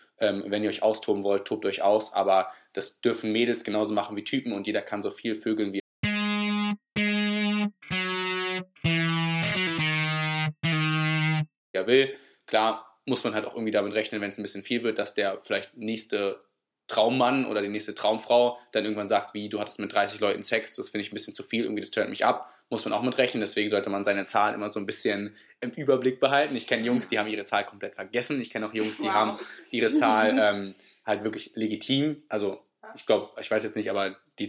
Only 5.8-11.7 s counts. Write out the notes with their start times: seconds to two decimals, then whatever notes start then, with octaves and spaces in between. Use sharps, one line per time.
6.04 G#3
6.97 G#3
7.92 F#3
8.85 E3
9.43 G#3
9.55 F#3
9.67 E3
9.79 D#3
10.65 E3
10.73 D#3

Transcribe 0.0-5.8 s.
Ähm, wenn ihr euch austoben wollt, tobt euch aus. Aber das dürfen Mädels genauso machen wie Typen und jeder kann so viel vögeln, wie